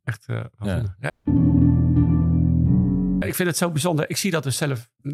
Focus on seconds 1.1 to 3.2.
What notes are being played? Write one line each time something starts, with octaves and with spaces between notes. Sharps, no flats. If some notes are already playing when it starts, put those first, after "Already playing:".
E1 E2 B2 D4
C#4
D4
C#4
D4
E1 E2 B2 D4
F#1 F#2 C#3